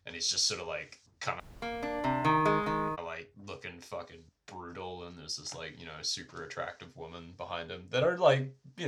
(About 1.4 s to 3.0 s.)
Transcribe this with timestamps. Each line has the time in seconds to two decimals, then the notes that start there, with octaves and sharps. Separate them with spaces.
1.62 A#3
1.83 D4
2.04 C3
2.25 D#3
2.45 G#3
2.66 D#3